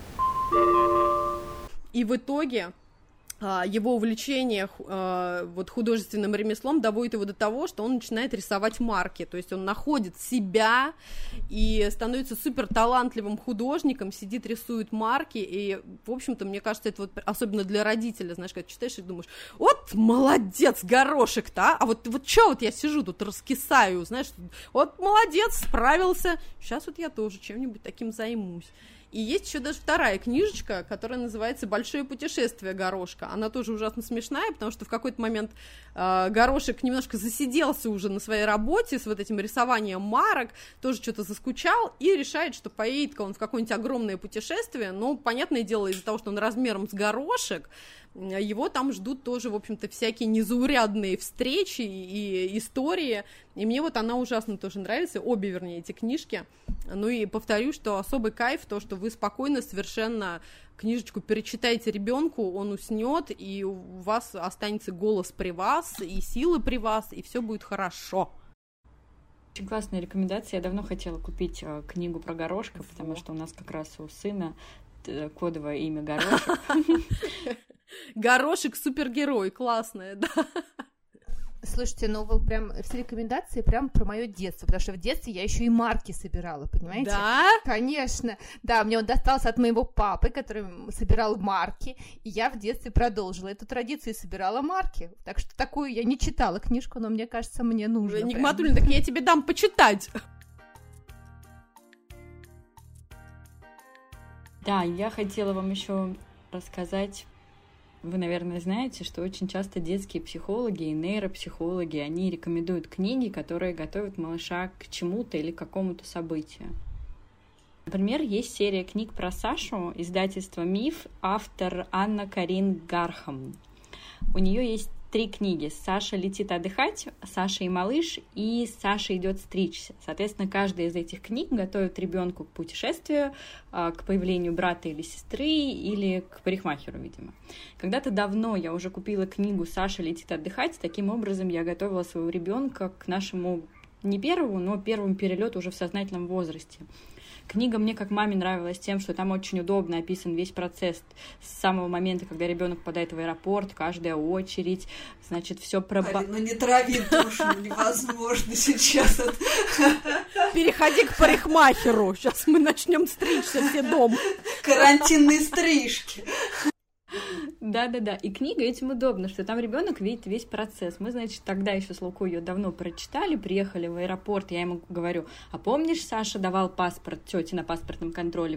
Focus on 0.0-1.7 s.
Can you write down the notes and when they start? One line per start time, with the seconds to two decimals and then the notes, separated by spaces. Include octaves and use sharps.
0.19 C6
0.51 F4 A4 D5 D6
0.74 C6
0.95 D6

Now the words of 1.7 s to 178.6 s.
И в итоге его увлечение а, вот художественным ремеслом доводит его до того, что он начинает рисовать марки, то есть он находит себя и становится супер талантливым художником, сидит, рисует марки, и, в общем-то, мне кажется, это вот особенно для родителя, знаешь, когда читаешь и думаешь, вот молодец, горошек-то, а, а вот, вот что вот я сижу тут раскисаю, знаешь, вот молодец, справился, сейчас вот я тоже чем-нибудь таким займусь. И есть еще даже вторая книжечка, которая называется «Большое путешествие горошка». Она тоже ужасно смешная, потому что в какой-то момент э, горошек немножко засиделся уже на своей работе с вот этим рисованием марок, тоже что-то заскучал и решает, что поедет он в какое-нибудь огромное путешествие. Но, понятное дело, из-за того, что он размером с горошек, его там ждут тоже, в общем-то, всякие незаурядные встречи и истории, и мне вот она ужасно тоже нравится, обе, вернее, эти книжки, ну и повторю, что особый кайф то, что вы спокойно совершенно книжечку перечитаете ребенку, он уснет, и у вас останется голос при вас, и силы при вас, и все будет хорошо. Очень классная рекомендация. Я давно хотела купить э, книгу про горошка, потому что у нас как раз у сына кодовое имя горошек. Горошек супергерой, классная, да. Слушайте, ну вы прям все рекомендации прям про мое детство, потому что в детстве я еще и марки собирала, понимаете? Да? Конечно. Да, мне он достался от моего папы, который собирал марки, и я в детстве продолжила эту традицию и собирала марки. Так что такую я не читала книжку, но мне кажется, мне нужно. Нигматульна, так я тебе дам почитать. Да, я хотела вам еще рассказать вы, наверное, знаете, что очень часто детские психологи и нейропсихологи, они рекомендуют книги, которые готовят малыша к чему-то или к какому-то событию. Например, есть серия книг про Сашу, издательство «Миф», автор Анна Карин Гархам. У нее есть три книги. Саша летит отдыхать, Саша и малыш, и Саша идет стричься. Соответственно, каждая из этих книг готовит ребенку к путешествию, а, к появлению брата или сестры, или к парикмахеру, видимо. Когда-то давно я уже купила книгу Саша летит отдыхать. Таким образом, я готовила своего ребенка к нашему не первому, но первому перелету уже в сознательном возрасте. Книга мне как маме нравилась тем, что там очень удобно описан весь процесс с самого момента, когда ребенок попадает в аэропорт, каждая очередь, значит, все про... Али, ну не трави душу, невозможно сейчас. Переходи к парикмахеру, сейчас мы начнем стричься все дом. Карантинные стрижки. Да-да-да. И книга этим удобна, что там ребенок видит весь процесс. Мы, значит, тогда еще с Луку ее давно прочитали, приехали в аэропорт, я ему говорю, а помнишь, Саша давал паспорт тете на паспортном контроле?